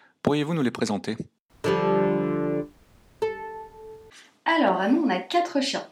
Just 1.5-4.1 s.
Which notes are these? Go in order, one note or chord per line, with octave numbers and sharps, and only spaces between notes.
D3 F3 G3
A4